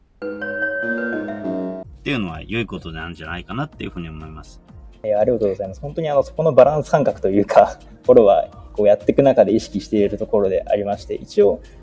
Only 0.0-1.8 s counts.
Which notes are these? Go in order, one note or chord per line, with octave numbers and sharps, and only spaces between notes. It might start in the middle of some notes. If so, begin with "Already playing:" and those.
G#2 B4
C#5
C#5
A#2 C#5
B4
G#2 D#5
E5
F#2